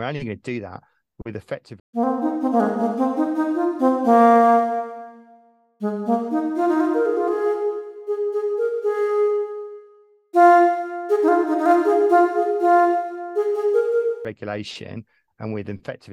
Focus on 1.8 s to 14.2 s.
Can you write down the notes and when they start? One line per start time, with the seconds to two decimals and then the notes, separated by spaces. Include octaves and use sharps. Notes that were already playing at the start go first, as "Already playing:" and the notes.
1.94 A#3
2.03 C4
2.22 D#4
2.41 C4
2.52 A#3
2.60 G#3
2.79 A#3
2.97 C4
3.17 D#4
3.36 D#4
3.55 F4
3.80 C4
4.05 A#3
5.81 G#3
6.06 A#3
6.31 D#4
6.56 F4
6.68 D#4
6.80 F4
6.94 A#4
7.06 G#4
7.17 F4
7.28 G#4
8.07 G#4
8.33 G#4
8.58 A#4
8.83 G#4
10.34 F4
11.10 G#4
11.23 D#4
11.28 F4
11.47 D#4
11.59 D#4
11.66 F4
11.85 G#4
12.10 F4
12.35 G#4
12.61 F4
13.36 G#4
13.55 G#4
13.74 A#4
13.92 A#4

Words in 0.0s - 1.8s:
we're only going to do that with effective